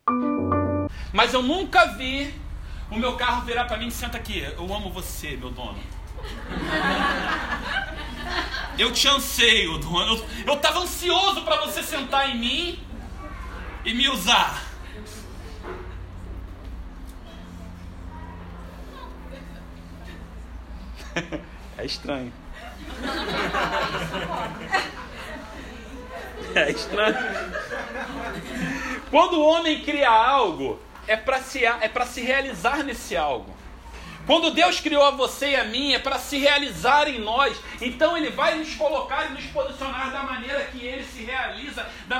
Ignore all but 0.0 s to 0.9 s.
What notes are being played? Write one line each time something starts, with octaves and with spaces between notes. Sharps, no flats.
B3 D6
D4
F#2
D4 D6
D4